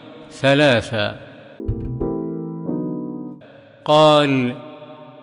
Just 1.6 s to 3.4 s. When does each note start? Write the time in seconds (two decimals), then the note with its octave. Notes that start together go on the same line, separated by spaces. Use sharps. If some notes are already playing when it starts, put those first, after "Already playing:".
Already playing: A3 C4 E4 G4 A#4
1.68 A#2
1.80 A#2
1.85 B2
2.00 E3 A3 C4 E4 G4 A#4
2.65 D3 F#3 B3 D#4